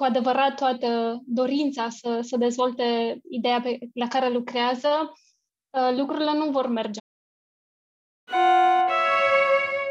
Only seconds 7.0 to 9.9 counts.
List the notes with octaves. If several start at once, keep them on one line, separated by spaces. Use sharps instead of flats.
F4 F#5
C#5 E5